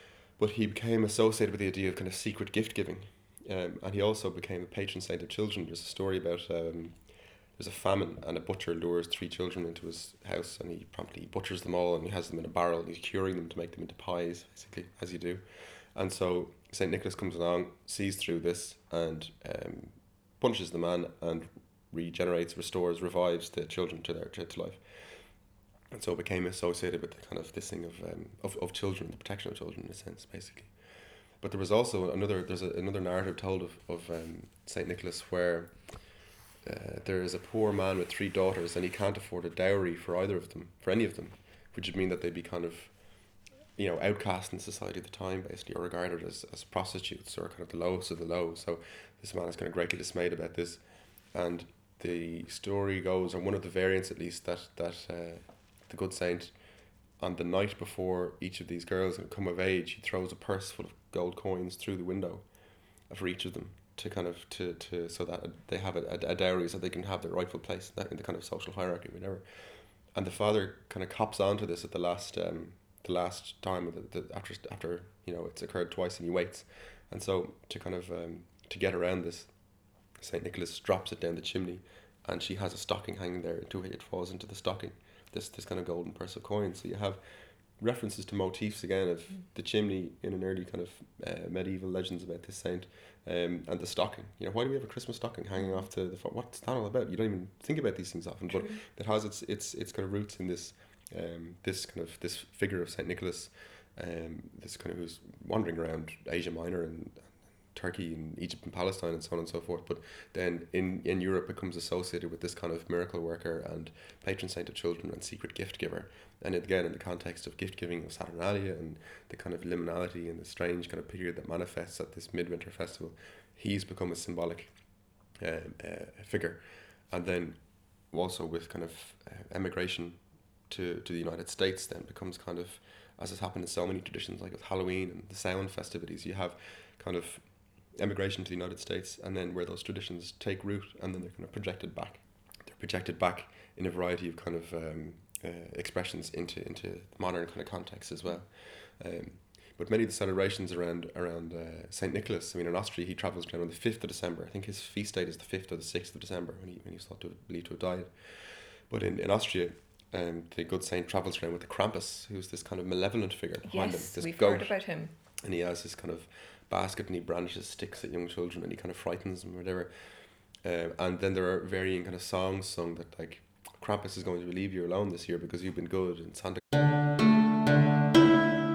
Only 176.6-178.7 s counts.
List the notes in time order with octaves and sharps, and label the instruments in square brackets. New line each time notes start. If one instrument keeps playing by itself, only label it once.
[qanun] D3
A3
D3
E4